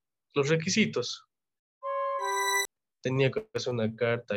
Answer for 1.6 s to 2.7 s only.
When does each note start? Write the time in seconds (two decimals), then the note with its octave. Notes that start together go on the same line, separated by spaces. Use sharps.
1.83 C#5 C6
2.18 G4 B5 B6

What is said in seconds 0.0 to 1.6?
los requisitos.